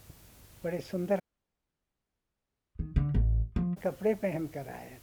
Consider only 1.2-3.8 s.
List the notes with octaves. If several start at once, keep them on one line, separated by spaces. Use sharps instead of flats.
D#3
D3
A1
F3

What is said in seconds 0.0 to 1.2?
बड़े सुंदर